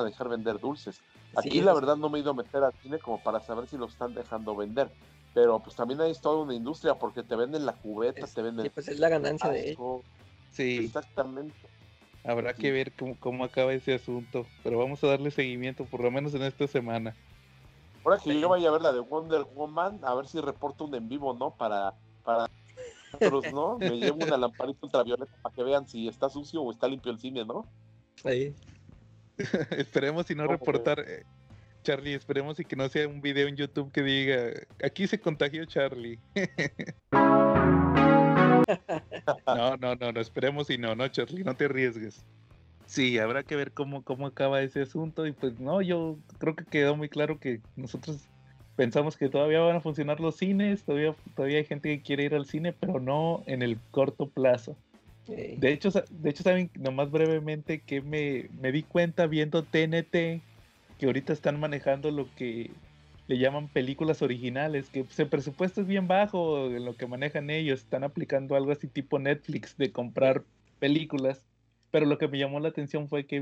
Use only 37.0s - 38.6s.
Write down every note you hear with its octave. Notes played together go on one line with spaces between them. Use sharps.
C#3 G#3 C#4 E4
E2 C#3 F#3
D#3 A#3 C#4 G#4
D#3 F#3 B3 F#4